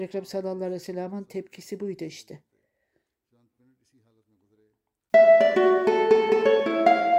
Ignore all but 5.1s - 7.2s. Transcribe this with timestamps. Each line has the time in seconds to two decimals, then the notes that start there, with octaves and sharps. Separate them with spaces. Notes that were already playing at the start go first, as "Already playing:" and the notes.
5.14 E5
5.40 D5
5.56 F#4
5.87 A4
6.11 A4
6.32 A4
6.45 C#5
6.66 E4
6.86 F5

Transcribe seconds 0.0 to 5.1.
Ekrem sallallahu aleyhi ve sellem'in tepkisi buydu işte.